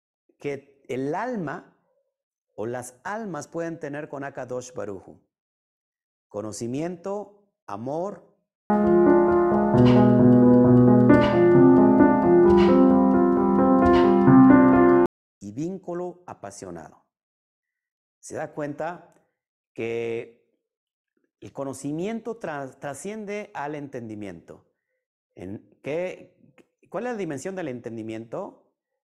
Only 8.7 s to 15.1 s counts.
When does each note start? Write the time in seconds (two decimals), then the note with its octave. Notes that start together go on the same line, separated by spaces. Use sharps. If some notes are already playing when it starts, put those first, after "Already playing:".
Already playing: G#3 F4
8.84 F3
9.06 D4
9.28 F4
9.52 G#3
9.74 B2
9.96 G#3
10.19 B2
10.42 B3
10.64 B2
10.88 G#3
11.09 D4
11.32 F3
11.55 C3
11.78 G#3
12.00 D4
12.23 F3
12.45 G3
12.68 C4
12.91 G3
13.14 F4
13.37 G3
13.59 C4
13.82 F4
14.04 G3
14.27 C3
14.50 D4
14.73 F4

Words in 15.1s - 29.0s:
y vínculo apasionado se da cuenta que el conocimiento trasciende al entendimiento. ¿En ¿Cuál es la dimensión del entendimiento?